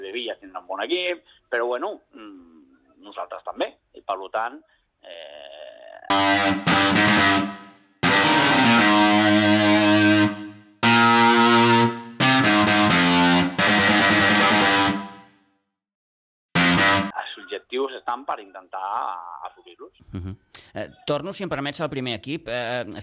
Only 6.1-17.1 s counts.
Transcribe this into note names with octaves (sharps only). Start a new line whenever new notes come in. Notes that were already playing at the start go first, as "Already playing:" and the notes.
Already playing: G2
F2
G2
G#2
G#2
G2
F2
G2
D#3
C#3
C3
A#2
G#2
A#2
C3
G#2
G#2
F2
G2
G#2
G2
G#2
G2
G#2
G2
G#2
G2
G#2
G2
F2
G2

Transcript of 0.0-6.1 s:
de Villa tindrà un bon equip, però bueno, mm, nosaltres també, i per tant, eh,